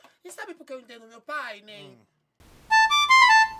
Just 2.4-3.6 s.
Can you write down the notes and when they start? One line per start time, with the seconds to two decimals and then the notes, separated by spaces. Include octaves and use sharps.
2.71 A5
2.90 D6
3.10 C6
3.21 B5
3.29 A5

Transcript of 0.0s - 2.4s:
E sabe por que eu entendo meu pai, né?